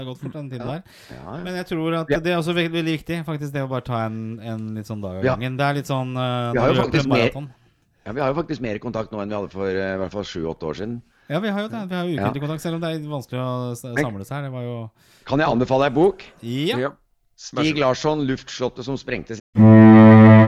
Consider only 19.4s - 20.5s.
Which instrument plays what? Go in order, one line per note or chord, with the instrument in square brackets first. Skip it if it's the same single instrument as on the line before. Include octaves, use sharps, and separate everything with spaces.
[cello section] A2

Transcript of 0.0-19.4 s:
Det har gått fort den tiden Ja. der. Ja, Men jeg tror at det er også veldig, veldig viktig, faktisk, det å bare ta en, en litt sånn dag av Ja. gangen. Det er litt sånn uh, Vi har jo faktisk maraton. Ja, Vi har jo faktisk mer kontakt nå enn vi hadde for eh, i hvert fall sju-åtte år siden. Ja, vi har jo det. Vi har jo Ja. ukentlig kontakt, selv om det er vanskelig å samle samles her. Det var jo Kan jeg anbefale ei bok? Ja. Ja. Stig Larsson, 'Luftslottet som sprengtes'.